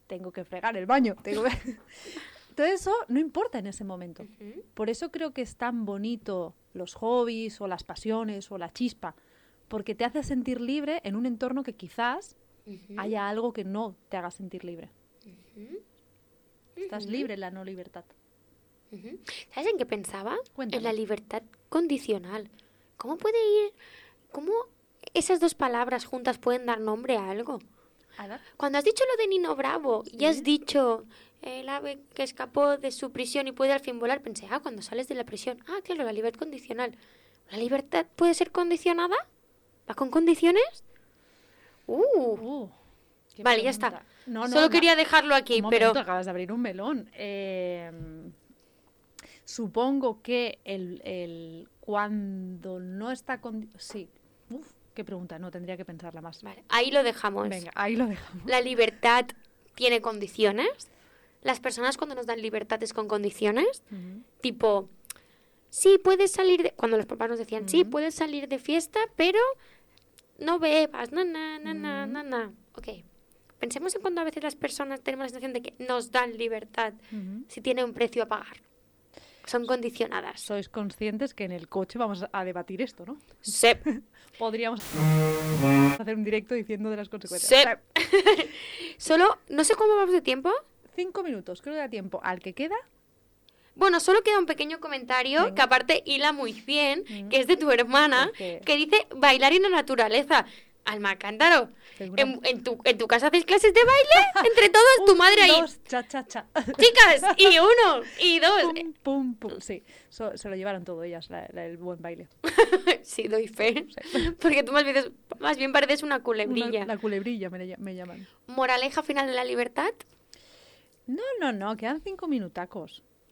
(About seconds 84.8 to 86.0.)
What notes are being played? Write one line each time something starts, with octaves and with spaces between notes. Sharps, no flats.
D#3
C#3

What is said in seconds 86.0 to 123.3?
hacer un directo diciendo de las consecuencias. Sí. Solo, no sé cómo vamos de tiempo. Cinco minutos, creo que da tiempo. Al que queda, Bueno, solo queda un pequeño comentario Venga. que aparte hila muy bien, Mm. que es de tu hermana, Porque- que dice bailar en la naturaleza. Alma cántaro. ¿En, en tu, ¿En tu casa hacéis clases de baile? Entre todos, tu madre ahí. dos, cha, cha, cha. Chicas, y uno, y dos. Pum, pum, pum. Sí, so- se lo llevaron todo ellas, la- la- el buen baile. sí, doy fe. Porque tú más bien, más bien pareces una culebrilla. Una- la culebrilla me, me llaman. Moraleja final de la libertad. No, no, no, quedan cinco minutacos.